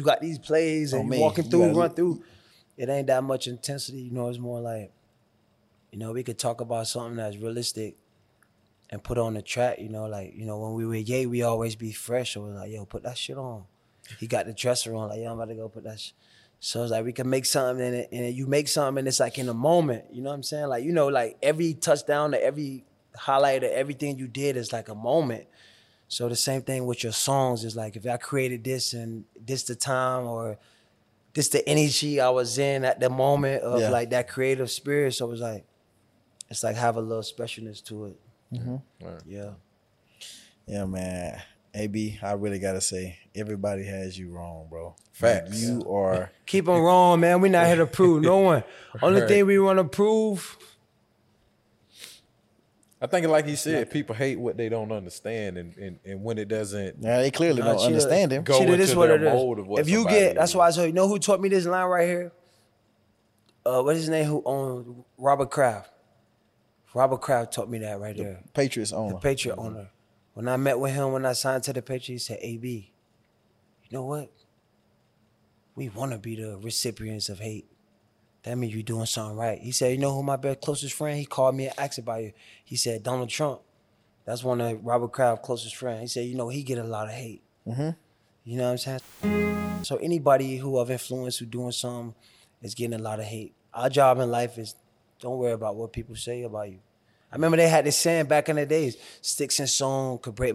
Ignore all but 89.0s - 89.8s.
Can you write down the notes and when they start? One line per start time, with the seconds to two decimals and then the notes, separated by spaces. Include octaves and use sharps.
89.23 F2 F3 G#3 G#4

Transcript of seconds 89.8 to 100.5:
So anybody who of influence who doing something is getting a lot of hate. Our job in life is don't worry about what people say about you. I remember they had this saying back in the days, sticks and stone could break